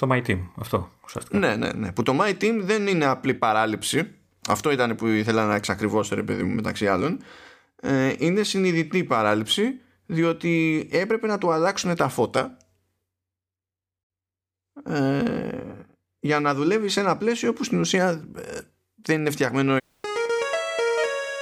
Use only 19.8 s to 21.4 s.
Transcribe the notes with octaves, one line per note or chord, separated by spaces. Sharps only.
G#4
A#4
A#4
C#5
E5
A#4
D#5
C#5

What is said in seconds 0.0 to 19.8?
το My Team. Αυτό ουσιαστικά. Ναι, ναι, ναι, που το My Team δεν είναι απλή παράληψη. Αυτό ήταν που ήθελα να εξακριβώσω ρε παιδί μου μεταξύ άλλων. Ε, είναι συνειδητή παράληψη διότι έπρεπε να του αλλάξουν τα φώτα ε, για να δουλεύει σε ένα πλαίσιο που στην ουσία ε, δεν είναι φτιαγμένο